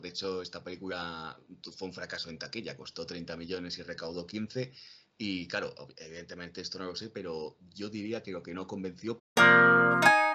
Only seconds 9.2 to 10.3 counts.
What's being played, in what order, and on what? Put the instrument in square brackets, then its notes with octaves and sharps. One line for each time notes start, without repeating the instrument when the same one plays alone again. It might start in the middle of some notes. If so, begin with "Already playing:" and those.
[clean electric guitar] C3 F3 A#3 [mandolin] A#4 D5
[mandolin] D#4 G#5